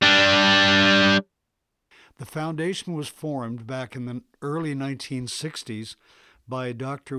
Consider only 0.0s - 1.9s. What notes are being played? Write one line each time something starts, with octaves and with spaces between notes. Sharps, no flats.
G3 D4